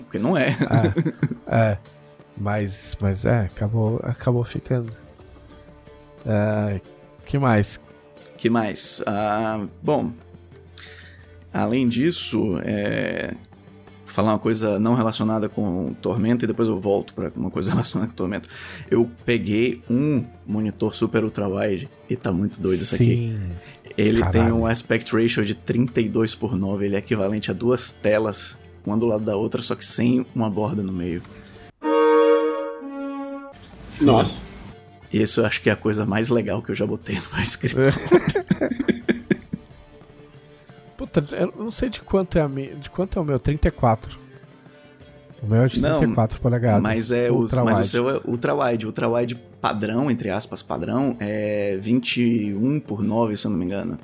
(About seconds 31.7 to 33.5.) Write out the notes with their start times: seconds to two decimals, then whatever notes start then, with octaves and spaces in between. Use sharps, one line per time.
31.83 D#4 A#4 C#5
32.80 C#4